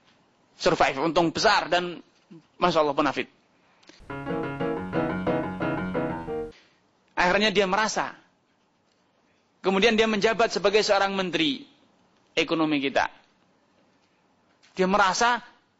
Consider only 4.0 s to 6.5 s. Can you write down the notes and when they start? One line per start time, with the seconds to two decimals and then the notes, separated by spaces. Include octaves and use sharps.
4.10 C#3
4.26 E3 A#3 C#4
4.43 C#3
4.60 E3 A#3 C#4
4.77 F#2
4.93 C#3 E3 B3 D#4
5.09 F#2
5.26 C#3 E3 B3 D#4
5.43 F#2
5.60 C#3 E3 B3 D#4
5.77 F#2
5.94 C#3 E3 B3 D#4
6.10 E2
6.27 D#3 A#3